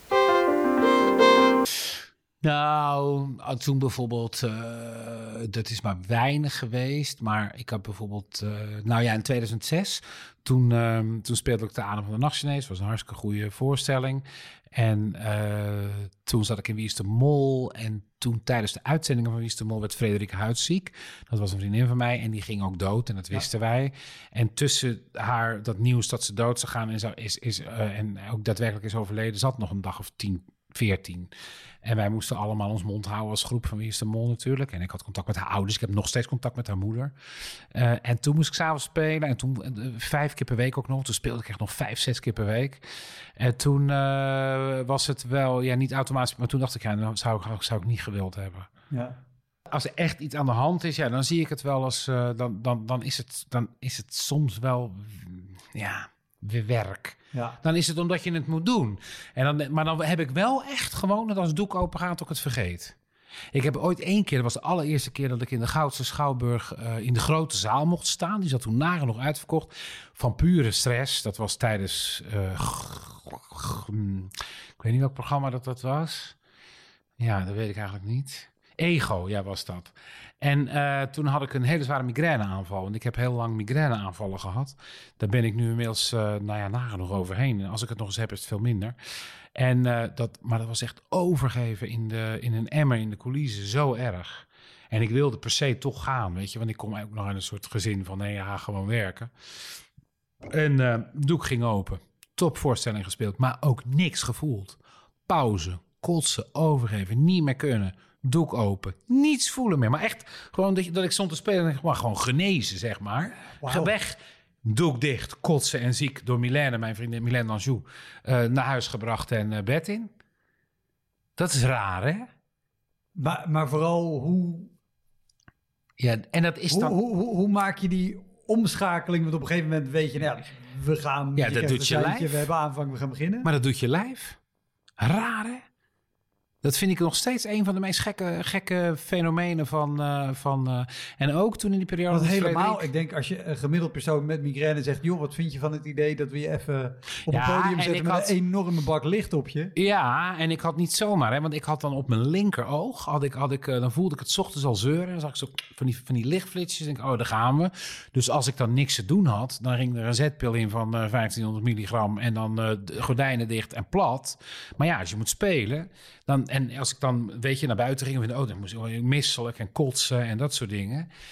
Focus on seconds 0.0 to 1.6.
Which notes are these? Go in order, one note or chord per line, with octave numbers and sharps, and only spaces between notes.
G4 C5
F4
D4
C4
C4
A#3 C5
G3
A#3 C5
C4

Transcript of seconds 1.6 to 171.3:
Nou, toen bijvoorbeeld, eh, dat is maar weinig geweest. Maar ik had bijvoorbeeld, eh, nou ja, in 2006, toen, ehm, toen speelde ik de Adem van de Nacht Chinees. was een hartstikke goede voorstelling. En eh, toen zat ik in Wie is de Mol. En toen tijdens de uitzendingen van Wie de Mol werd Frederik Huid ziek. Dat was een vriendin van mij en die ging ook dood en dat wisten wij. En tussen haar, dat nieuws dat ze dood zou gaan en, zo, is, is, eh, en ook daadwerkelijk is overleden, zat nog een dag of tien 14. En wij moesten allemaal ons mond houden als groep van Wie is de Mol natuurlijk. En ik had contact met haar ouders. Ik heb nog steeds contact met haar moeder. Eh, en toen moest ik s'avonds spelen. En toen eh, vijf keer per week ook nog. Toen speelde ik echt nog vijf, zes keer per week. En toen eh, was het wel, ja niet automatisch. Maar toen dacht ik, ja, dat zou ik, zou ik niet gewild hebben. Ja. Als er echt iets aan de hand is, ja, dan zie ik het wel als... dan, dan, dan, is het, dan is het soms wel, ja, werk Ja. dan is het omdat je het moet doen. En dan, maar dan heb ik wel echt gewoon dat als het doek open gaat, ook het vergeet. Ik heb ooit één keer, dat was de allereerste keer dat ik in de Goudse Schouwburg eh, in de grote zaal mocht staan. Die zat toen nagenoeg nog uitverkocht. Van pure stress. Dat was tijdens, eh, hmm, ik weet niet welk programma dat dat was. Ja, dat weet ik eigenlijk niet. Ego, ja, was dat. En eh, toen had ik een hele zware migraineaanval. Want ik heb heel lang migraineaanvallen gehad. Daar ben ik nu inmiddels, eh nou ja, nagenoeg overheen. En als ik het nog eens heb, is het veel minder. En, eh, dat, maar dat was echt overgeven in, de, in een emmer in de coulissen. Zo erg. En ik wilde per se toch gaan, weet je. Want ik kom ook nog in een soort gezin van, nee, ja, gewoon werken. En doek ging open. Topvoorstelling gespeeld, maar ook niks gevoeld. Pauze, kotsen, overgeven, niet meer kunnen. Doek open, niets voelen meer. Maar echt gewoon dat, dat ik stond te spelen en ik, maar gewoon genezen, zeg maar. Ga weg, doek dicht, kotsen en ziek door Milène, mijn vriendin Milène Anjou, eh, naar huis gebracht en eh, bed in. Dat is raar, hè? Maar, maar vooral, hoe, Ja, en dat is hoe, dan... hoe, hoe, hoe maak je die omschakeling? Want op een gegeven moment weet je, nou ja, we gaan... Ja, dat doet je lijf. We hebben aanvang, we gaan beginnen. Maar dat doet je lijf. Raar, hè? Dat vind ik nog steeds een van de meest gekke, gekke fenomenen van... eh, van eh, en ook toen in die periode... Dat helemaal, Frederik- ik denk als je een gemiddeld persoon met migraine zegt... joh, wat vind je van het idee dat we je even op Ja, een podium en zetten... met had- een enorme bak licht op je? Ja, en ik had niet zomaar, hè, want ik had dan op mijn linkeroog, had ik, had ik, eh, dan voelde ik het 's ochtends al zeuren. Dan zag ik zo van die, van die lichtflitsjes. Denk ik, oh, daar gaan we. Dus als ik dan niks te doen had, dan ging er een zetpil in van eh 1500 milligram en dan gordijnen dicht en plat. Maar ja, als je moet spelen, dan, en als ik dan, weet je, naar buiten ging, de auto, dan moest ik misselijk en kotsen en dat soort dingen.